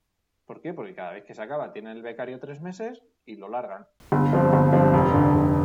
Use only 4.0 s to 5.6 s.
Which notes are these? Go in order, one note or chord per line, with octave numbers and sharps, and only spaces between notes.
G1
G2 F3 C4
G1
G2 F3 C4
F1
F2 D3
F1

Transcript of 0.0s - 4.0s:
¿Por qué? Porque cada vez que se acaba tiene el becario tres meses y lo largan.